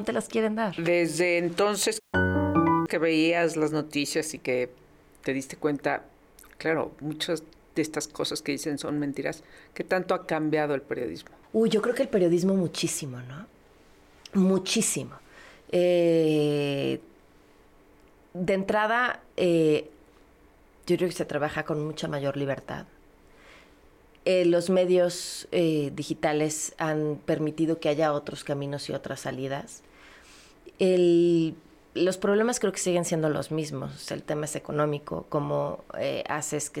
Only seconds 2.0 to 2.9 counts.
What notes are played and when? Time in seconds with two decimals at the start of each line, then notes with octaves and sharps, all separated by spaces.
2.14 F#2 F#6
2.35 D4
2.55 E3 D6
2.67 B5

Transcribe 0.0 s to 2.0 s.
te las quieren dar. Desde entonces